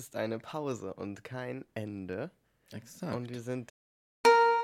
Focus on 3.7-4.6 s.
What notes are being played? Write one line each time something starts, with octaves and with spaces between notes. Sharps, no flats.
A#4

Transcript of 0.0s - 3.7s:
ist eine Pause und kein Ende. Exakt. Und wir sind